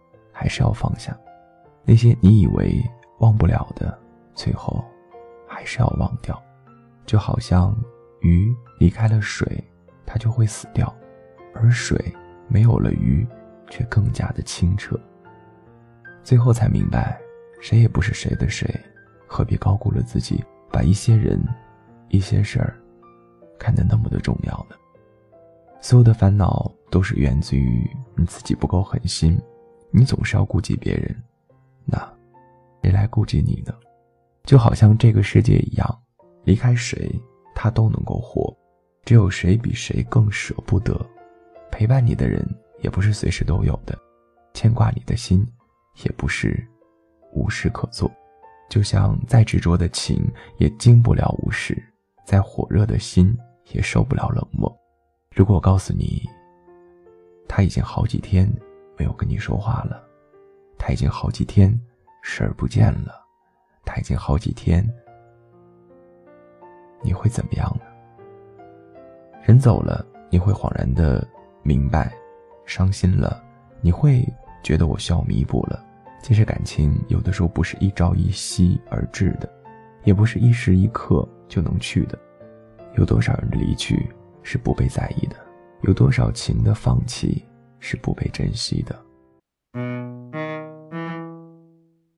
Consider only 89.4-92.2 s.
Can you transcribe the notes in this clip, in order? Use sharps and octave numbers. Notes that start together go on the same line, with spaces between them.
B2
D#3
E3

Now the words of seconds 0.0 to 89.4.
还是要放下；那些你以为忘不了的。最后，还是要忘掉，就好像鱼离开了水，它就会死掉，而水没有了鱼，却更加的清澈。最后才明白，谁也不是谁的谁，何必高估了自己，把一些人、一些事儿看得那么的重要呢？所有的烦恼都是源自于你自己不够狠心，你总是要顾及别人，那谁来顾及你呢？就好像这个世界一样，离开谁他都能够活，只有谁比谁更舍不得。陪伴你的人也不是随时都有的，牵挂你的心也不是无事可做。就像再执着的情也经不了无事，再火热的心也受不了冷漠。如果我告诉你，他已经好几天没有跟你说话了，他已经好几天视而不见了。他已经好几天，你会怎么样呢？人走了，你会恍然的明白；伤心了，你会觉得我需要弥补了。其实感情有的时候不是一朝一夕而至的，也不是一时一刻就能去的。有多少人的离去是不被在意的？有多少情的放弃是不被珍惜的？